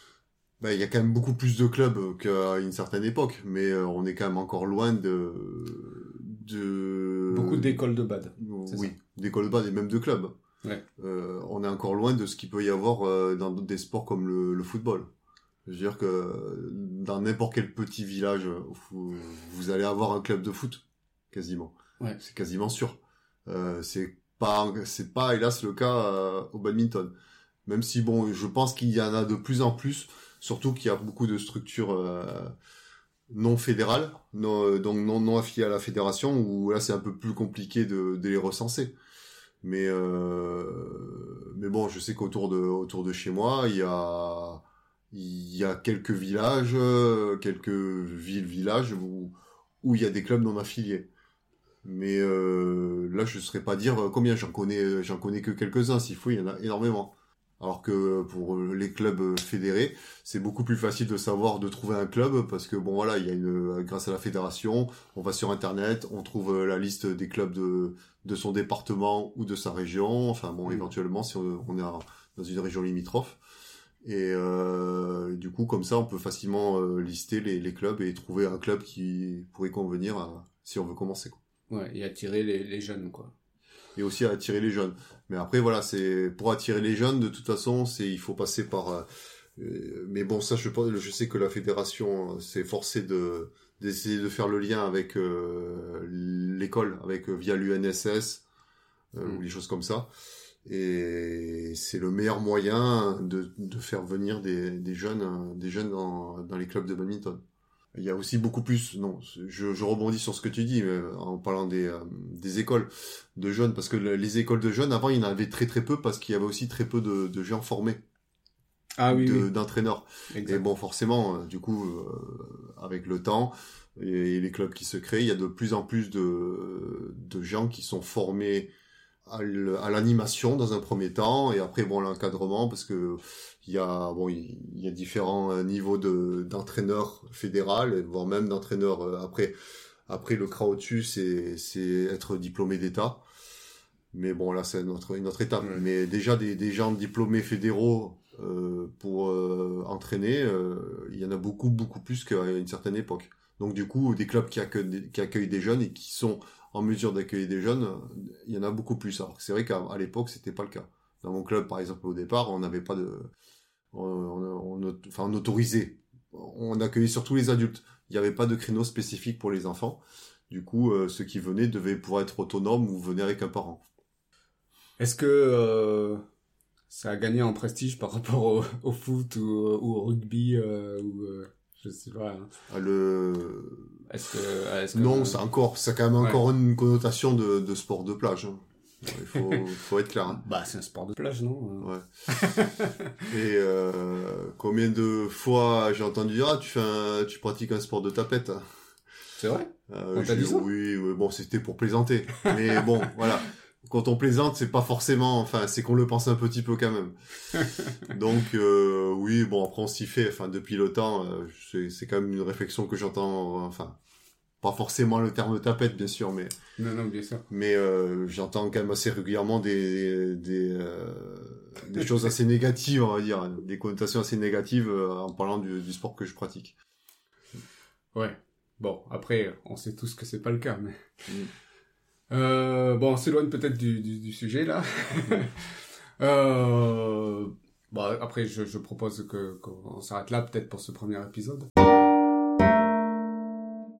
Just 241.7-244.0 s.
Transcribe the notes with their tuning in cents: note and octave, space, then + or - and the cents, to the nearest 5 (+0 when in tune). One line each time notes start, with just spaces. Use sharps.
D4 +0 A#4 +15 F#5 +45
A3 +10 A#4 +0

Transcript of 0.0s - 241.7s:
Bah, il y a quand même beaucoup plus de clubs qu'à une certaine époque mais on est quand même encore loin de de beaucoup d'écoles de bad. Oui, d'écoles de bad et même de clubs. Ouais. Euh, on est encore loin de ce qu'il peut y avoir euh, dans des sports comme le, le, football. Je veux dire que dans n'importe quel petit village, vous, vous, allez avoir un club de foot, quasiment. Ouais. C'est quasiment sûr. Euh, c'est pas, c'est pas hélas le cas euh, au badminton. Même si bon, je pense qu'il y en a de plus en plus, surtout qu'il y a beaucoup de structures euh, non fédérales, non, euh, donc non, non affiliées à la fédération, où là c'est un peu plus compliqué de, de les recenser. Mais euh, mais bon, je sais qu'autour de autour de chez moi, il y a il y a quelques villages, quelques villes villages où où il y a des clubs non affiliés. Mais euh, là, je ne saurais pas dire combien. J'en connais, j'en connais que quelques-uns. S'il faut, il y en a énormément. Alors que pour les clubs fédérés, c'est beaucoup plus facile de savoir de trouver un club parce que bon voilà, il y a une grâce à la fédération, on va sur internet, on trouve la liste des clubs de de son département ou de sa région. Enfin bon, mmh. éventuellement si on, est dans une région limitrophe. Et euh, du coup, comme ça, on peut facilement euh, lister les, les, clubs et trouver un club qui pourrait convenir si on veut commencer. Quoi. Ouais, et attirer les, les jeunes, quoi et aussi à attirer les jeunes. Mais après voilà, c'est pour attirer les jeunes de toute façon, c'est il faut passer par euh, euh, mais bon ça je je sais que la fédération s'est forcée de d'essayer de faire le lien avec euh, l'école avec via l'UNSS ou mm. les choses comme ça et c'est le meilleur moyen de, de faire venir des, des jeunes des jeunes dans, dans les clubs de badminton. Il y a aussi beaucoup plus, non, je, je rebondis sur ce que tu dis en parlant des, euh, des écoles de jeunes, parce que les écoles de jeunes, avant, il y en avait très très peu, parce qu'il y avait aussi très peu de, de gens formés. Ah oui, d'entraîneurs. Et bon, forcément, euh, du coup, euh, avec le temps et les clubs qui se créent, il y a de plus en plus de, de gens qui sont formés à l'animation dans un premier temps et après bon l'encadrement parce que il y a bon il y a différents euh, niveaux de d'entraîneur fédéral voire même d'entraîneur euh, après après le au-dessus c'est c'est être diplômé d'état. Mais bon là c'est notre une autre étape. Mais déjà des des gens diplômés fédéraux euh, pour euh, entraîner euh, il y en a beaucoup beaucoup plus qu'à une certaine époque. Donc du coup des clubs qui accueillent qui accueillent des jeunes et qui sont en mesure d'accueillir des jeunes, il y en a beaucoup plus. Alors c'est vrai qu'à l'époque c'était pas le cas. Dans mon club par exemple au départ, on n'avait pas de, on, enfin on autorisait, on accueillait surtout les adultes. Il n'y avait pas de créneau spécifique pour les enfants. Du coup, euh, ceux qui venaient devaient pouvoir être autonomes ou venir avec un parent. Est-ce que euh, ça a gagné en prestige par rapport au, foot ou, au rugby euh, ou je sais pas. Hein. Ah, le. Est-ce que, est-ce que non, c'est encore, ça a quand même encore une connotation de, de sport de plage. Hein. Il faut, faut être clair. Hein. Bah, c'est un sport de plage, non Ouais. Et euh, combien de fois j'ai entendu dire ah tu fais un, tu pratiques un sport de tapette. C'est vrai? Euh, On t'a j'ai- dit ça? Oui, oui, bon, c'était pour plaisanter. Mais bon, voilà. Quand on plaisante, c'est pas forcément, enfin, c'est qu'on le pense un petit peu quand même. Donc, euh, oui, bon, après on s'y fait. Enfin, depuis le temps, euh, c'est, quand même une réflexion que j'entends. euh, Enfin, pas forcément le terme tapette, bien sûr, mais Non, non, bien sûr. mais euh, j'entends quand même assez régulièrement des des euh, des choses assez négatives, on va dire, des connotations assez négatives euh, en parlant du, du sport que je pratique. Ouais. Bon, après, on sait tous que c'est pas le cas, mais... Euh, bon, on s'éloigne peut-être du, du, du sujet, là. euh, bon, après, je, je propose que qu'on s'arrête là, peut-être, pour ce premier épisode.